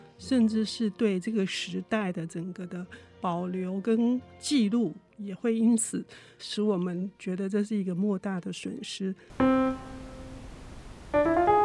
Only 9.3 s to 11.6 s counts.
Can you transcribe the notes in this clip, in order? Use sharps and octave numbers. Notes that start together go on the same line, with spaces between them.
C4
D4
E4
F4
G#4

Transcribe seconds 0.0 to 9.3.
甚至是对这个时代的整个的保留跟记录，也会因此使我们觉得这是一个莫大的损失。